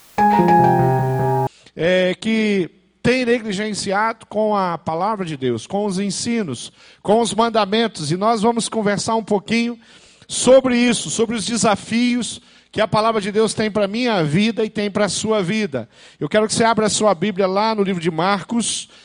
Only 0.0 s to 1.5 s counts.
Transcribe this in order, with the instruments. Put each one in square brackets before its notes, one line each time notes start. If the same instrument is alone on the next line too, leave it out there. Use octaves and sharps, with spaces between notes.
[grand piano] G#3 [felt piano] G#5
[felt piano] A#5
[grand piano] F3
[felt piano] G#5
[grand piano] C3 [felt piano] G5
[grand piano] C3
C3
C3